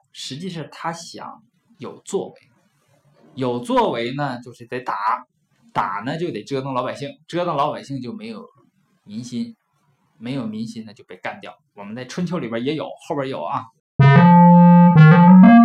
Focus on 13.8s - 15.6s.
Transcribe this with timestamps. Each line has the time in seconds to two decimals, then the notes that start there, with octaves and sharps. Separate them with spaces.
13.99 C#3
14.16 F3
14.95 D#3
15.11 F3
15.28 F#3
15.43 A#3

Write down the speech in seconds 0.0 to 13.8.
实际是他想有作为，有作为呢，就是得打，打呢就得折腾老百姓，折腾老百姓就没有民心，没有民心呢就被干掉。我们在春秋里边也有，后边有啊，